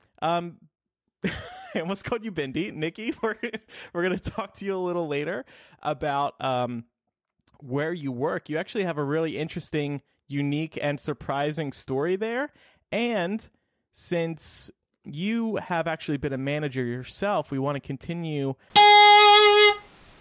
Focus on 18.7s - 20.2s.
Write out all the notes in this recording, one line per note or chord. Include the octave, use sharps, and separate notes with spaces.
G#4